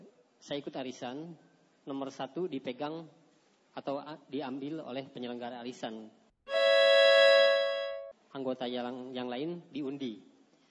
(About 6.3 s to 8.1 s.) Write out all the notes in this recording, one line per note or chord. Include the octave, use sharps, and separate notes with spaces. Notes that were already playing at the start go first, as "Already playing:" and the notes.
C#5 E5 G#6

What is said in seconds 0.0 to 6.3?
saya ikut arisan, nomor satu dipegang atau diambil oleh penyelenggara arisan.